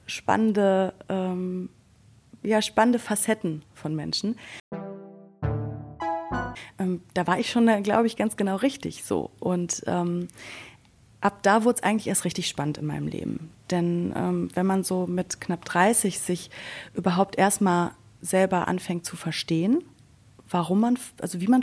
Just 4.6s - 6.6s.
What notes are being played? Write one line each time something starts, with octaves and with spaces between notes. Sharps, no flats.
E3 G3
D#2 A2 D3
E4 G#5 B5
G#1 F3 B3 F#6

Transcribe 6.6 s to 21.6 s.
Ähm, da war ich schon, glaube ich, ganz genau richtig so. Und ähm, ab da wurde es eigentlich erst richtig spannend in meinem Leben. Denn ähm, wenn man so mit knapp 30 sich überhaupt erstmal selber anfängt zu verstehen, warum man, also wie man